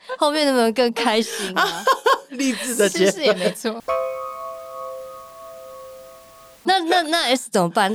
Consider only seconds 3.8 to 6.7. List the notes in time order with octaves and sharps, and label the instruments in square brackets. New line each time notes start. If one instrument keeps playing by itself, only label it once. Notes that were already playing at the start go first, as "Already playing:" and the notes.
[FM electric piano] C5 E5 C#6 D#6